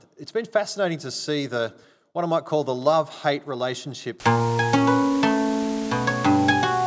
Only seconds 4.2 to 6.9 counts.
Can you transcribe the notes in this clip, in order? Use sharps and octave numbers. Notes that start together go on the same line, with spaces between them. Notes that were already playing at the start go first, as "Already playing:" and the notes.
A#2
G#5
C#4
B4
A3
B2
C#5
G2
G#5
F#4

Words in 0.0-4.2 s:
it's been fascinating to see the, what I might call the love hate relationship